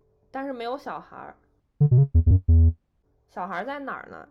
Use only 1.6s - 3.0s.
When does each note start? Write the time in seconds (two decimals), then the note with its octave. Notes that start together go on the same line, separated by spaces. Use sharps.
1.80 D3
1.91 B2
1.98 C#3
2.14 E2
2.26 E2
2.31 F#2
2.48 E2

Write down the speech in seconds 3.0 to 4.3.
小孩在哪儿呢？